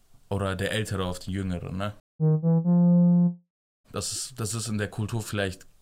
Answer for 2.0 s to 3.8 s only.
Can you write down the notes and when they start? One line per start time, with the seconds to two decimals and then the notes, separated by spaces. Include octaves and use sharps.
2.19 D#3
2.42 E3
2.64 F3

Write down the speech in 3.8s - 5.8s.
Das ist, das ist in der Kultur vielleicht